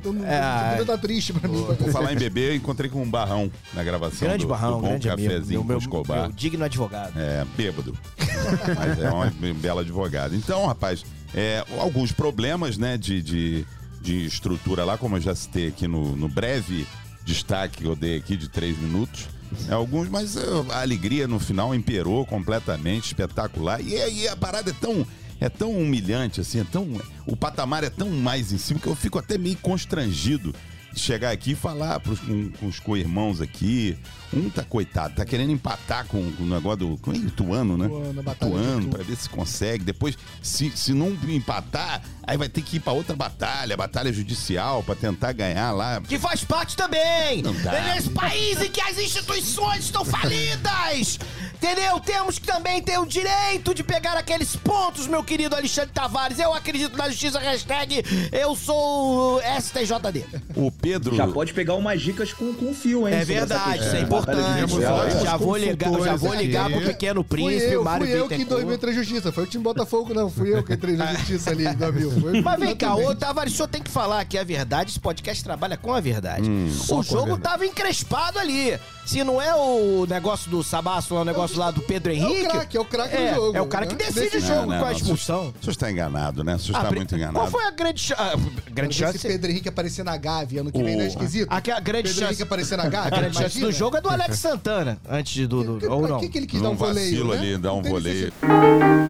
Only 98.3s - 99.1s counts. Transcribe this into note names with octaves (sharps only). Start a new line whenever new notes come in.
D#3
G#4
D#3 A4
D#3 G4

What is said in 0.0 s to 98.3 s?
Então não, É. não tá triste pra mim. Por falar em bebê, eu encontrei com um barrão na gravação Grande do, barrão, do Bom grande amigo. Cafezinho Meu, com meu, Escobar. meu digno advogado. É, bêbado. Mas é um belo advogado. Então, rapaz, é, alguns problemas, né, de, de, de estrutura lá, como eu já citei aqui no, no breve destaque que eu dei aqui de três minutos. É, alguns, mas é, a alegria no final imperou completamente, espetacular. E, aí a parada é tão. É tão humilhante, assim, é tão. O patamar é tão mais em cima que eu fico até meio constrangido de chegar aqui e falar pros, com, com os co-irmãos aqui. Um tá coitado, tá querendo empatar com, com o negócio do. Com o Ituano, né? Ituano, Ituano, Itu. pra ver se consegue. Depois, se, se não empatar, aí vai ter que ir pra outra batalha, batalha judicial, pra tentar ganhar lá. Que faz parte também! Não dá. É nesse país em que as instituições estão falidas! Entendeu? Temos que também ter o direito de pegar aqueles pontos, meu querido Alexandre Tavares. Eu acredito na justiça, hashtag eu sou STJD. O Pedro. Já pode pegar umas dicas com, com fio, hein? É verdade, isso é da batalha importante. Já vou ligar, já vou ligar pro pequeno príncipe, eu, Mário fui eu que em Bittencourt. 2000 entrei na justiça. Foi o time Botafogo, não. Fui eu que entrei na justiça ali, amigo. Foi Mas vem cá, ô Tavares, o senhor tem que falar que a verdade, esse podcast trabalha com a verdade. só o a jogo verdade. tava encrespado ali. Se não é o negócio do Sabaço, lá, o negócio lá do Pedro Henrique. craque, é o craque do é, jogo, É o cara que né? decide o jogo Não, com a expulsão. O senhor está enganado, né? O senhor Ah, está muito enganado. Qual foi a grande, cha- ah, grande chance? Pedro Henrique aparecer na Gávea ano que vem O- não é esquisito? Aqui a grande Pedro Henrique chance. aparecer na A Gávea? grande chance do jogo é do Alex Santana, antes de do, do- Que- ou não. que, que ele quis dar um um voleio? vacilo né? ali, dar Não um voleio.